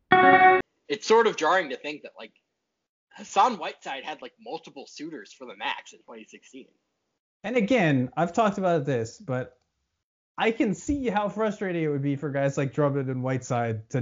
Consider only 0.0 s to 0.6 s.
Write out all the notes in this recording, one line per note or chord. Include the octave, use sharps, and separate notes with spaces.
F#4
C#4
F#4